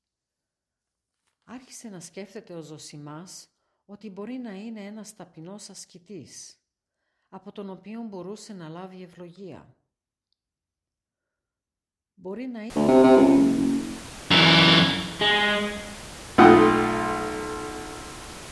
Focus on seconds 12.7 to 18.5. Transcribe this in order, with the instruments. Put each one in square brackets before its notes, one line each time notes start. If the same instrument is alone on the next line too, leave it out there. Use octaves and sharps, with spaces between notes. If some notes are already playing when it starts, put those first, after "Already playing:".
[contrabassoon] D2
C3
C3
C#2
F#1
F#1
[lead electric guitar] F#2 E3
[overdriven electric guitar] G#3
[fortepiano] B1 A3 F4 F#5 G5 D#6